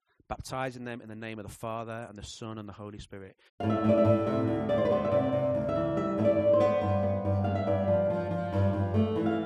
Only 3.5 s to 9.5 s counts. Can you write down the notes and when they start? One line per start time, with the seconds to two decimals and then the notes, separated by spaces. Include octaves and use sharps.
3.60 A2 F5
3.70 E5
3.84 A2 D5
3.98 E5
4.05 A2
4.26 C3 E5
4.48 D2
4.69 D2 D5
4.78 C5
4.85 B4
4.91 B3 C5
5.05 E5
5.11 C3 D5
5.32 C3
5.55 D2
5.69 E5
5.75 E3
5.96 G3 E5
6.18 A2 E5
6.25 D5
6.40 A2
6.53 C5
6.60 B3
6.81 G2
7.03 B3
7.25 G2
7.44 B3 F5
7.55 E5
7.67 G2 D5
7.88 F3
8.10 F3
8.31 F3
8.53 G2
8.73 G2
8.94 A3
9.16 E3
9.26 F5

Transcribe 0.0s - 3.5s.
baptizing them in the name of the Father and the Son and the Holy Spirit,